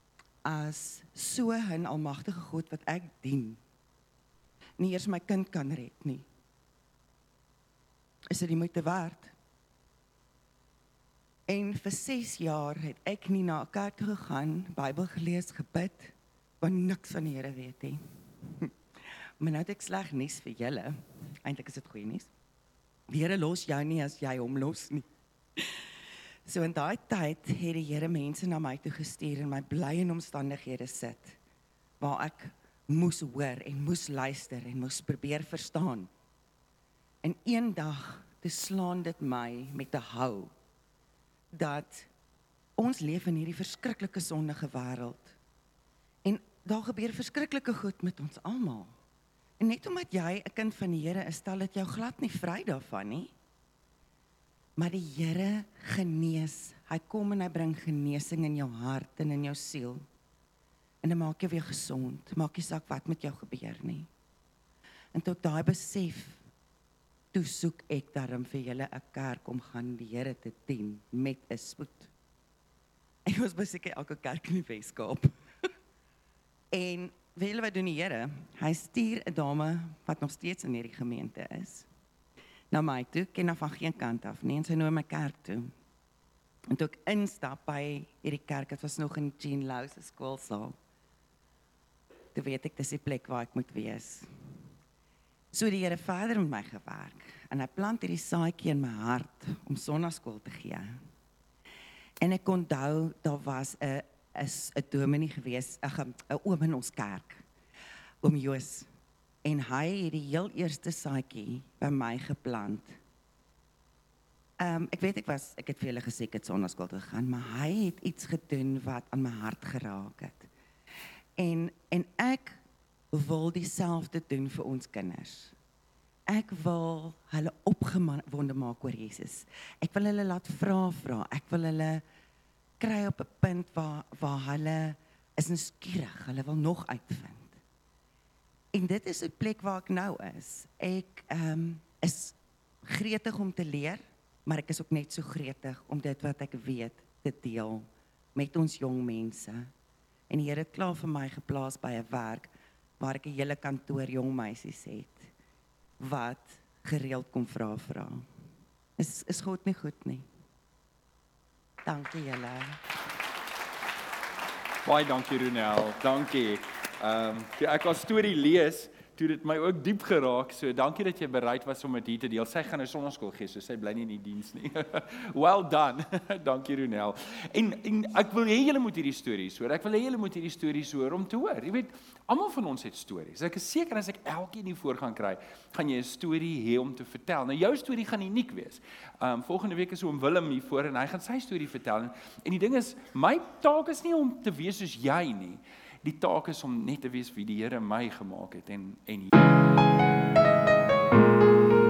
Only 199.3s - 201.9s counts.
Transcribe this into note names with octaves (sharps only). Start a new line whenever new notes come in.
C#3 E3 G#3 G#5
G#5
F#5
E5
D#5
D#5
C#5
A#2 G#3
G#4
A#4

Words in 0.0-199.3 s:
as so 'n almagtige God wat ek dien nie eers my kind kan red nie is dit die moeite werd. En vir 6 jaar het ek nie na 'n kerk gegaan, Bybel gelees, gebid, want niks van die Here weet nie. Maar nou het ek sleg nuus vir julle. Eintlik is dit goeie nuus. Die Here los jou nie as jy hom los nie. So in daai tyd het die Here mense na my toe gestuur en my bly in omstandighede sit waar ek moes hoor en moes luister en moes probeer verstaan. En eendag te slaan dit my met 'n hou dat ons leef in hierdie verskriklike sondige wêreld. En daar gebeur verskriklike goed met ons almal. En net omdat jy 'n kind van die Here is, stel dit jou glad nie vry daarvan nie. Maar die Here genees. Hy kom en hy bring genesing in jou hart en in jou siel. En dit maak jou weer gesond. Maak nie saak wat met jou gebeur nie. En tot daai besef toe soek ek daarom vir julle 'n kerk om gaan die Here te dien met 'n spoed. Ek was beseker elke kerk in die Weskaap. en weet julle wat doen die Here? Hy stuur 'n dame wat nog steeds in hierdie gemeente is. Na my toe, ken haar van geen kant af nie, en sy nooi my kerk toe. En toe ek instap by hierdie kerk, dit was nog in Jean Lou se skoolsaal. Toe weet ek dis die plek waar ek moet wees. So die Here verder met my gewerk en hy plant hierdie saadjie in my hart om sonnaskool te gee. En ek onthou daar was 'n 'n dominee gewees, 'n 'n oom in ons kerk. Oom Joos en hy het die heel eerste saadjie by my geplant. Ehm um, ek weet ek was ek het vir hulle gesê ek het sonnaskool toe gegaan, maar hy het iets gedoen wat aan my hart geraak het. En en ek wil dieselfde doen vir ons kinders. Ek wil hulle opgewonde maak oor Jesus. Ek wil hulle laat vra vra. Ek wil hulle kry op 'n punt waar waar hulle is nuuskierig, hulle wil nog uitvind. En dit is 'n plek waar ek nou is. Ek ehm um, is gretig om te leer, maar ek is ook net so gretig om dit wat ek weet te deel met ons jong mense. En die Here het klaar vir my geplaas by 'n werk waar ek 'n hele kantoor jong meisies het wat gereeld kom vra vra. Is is God nie goed nie? Dankie julle. Baie dankie Ronel. Dankie. Ehm um, ek het 'n storie lees toe dit my ook diep geraak. So dankie dat jy bereid was om dit hier te deel. Sy gaan nou sonnaskool gee, so sy bly nie in die diens nie. well done. dankie Ronel. En en ek wil hê julle moet hierdie stories hoor. Ek wil hê julle moet hierdie stories hoor om te hoor. Jy weet, almal van ons het stories. Ek is seker as ek elkeen hier voor gaan kry, gaan jy 'n storie hê om te vertel. Nou jou storie gaan uniek wees. Um volgende week is oom Willem hier voor en hy gaan sy storie vertel. En die ding is, my taak is nie om te wees soos jy nie. Die taak is om net te weet wie die Here my gemaak het en en